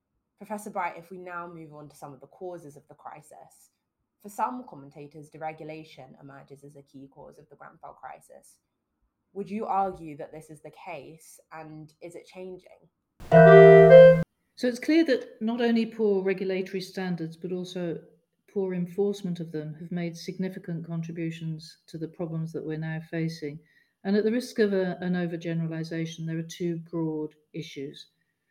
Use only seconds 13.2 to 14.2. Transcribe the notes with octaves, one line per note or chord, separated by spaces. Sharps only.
E3 A#4 B4 E5 F5 G6
G4
C5